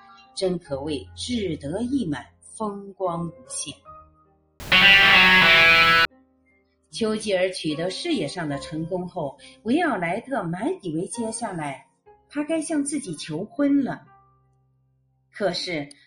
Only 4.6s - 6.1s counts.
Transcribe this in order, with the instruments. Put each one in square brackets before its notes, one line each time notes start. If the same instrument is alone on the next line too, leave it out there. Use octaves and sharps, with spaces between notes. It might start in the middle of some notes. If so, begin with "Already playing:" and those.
[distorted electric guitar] F#3
G3
E3
F#3
E3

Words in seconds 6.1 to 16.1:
丘吉尔取得事业上的成功后，维奥莱特满以为接下来他该向自己求婚了。可是，